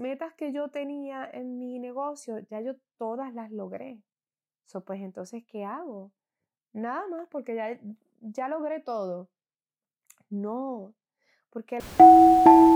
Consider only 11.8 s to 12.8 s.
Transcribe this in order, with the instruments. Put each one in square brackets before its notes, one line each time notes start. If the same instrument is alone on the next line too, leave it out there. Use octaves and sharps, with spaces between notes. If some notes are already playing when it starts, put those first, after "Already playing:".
[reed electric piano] E4 [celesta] F#5
[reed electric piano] E4 [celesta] A5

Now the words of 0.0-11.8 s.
metas que yo tenía en mi negocio, ya yo todas las logré. So, pues entonces, ¿qué hago? Nada más porque ya, ya logré todo. No, porque